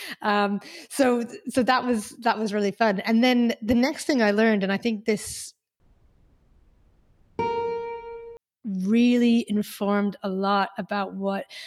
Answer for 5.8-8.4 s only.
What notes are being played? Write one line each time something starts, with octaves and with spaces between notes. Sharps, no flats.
A#4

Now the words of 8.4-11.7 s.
really informed a lot about what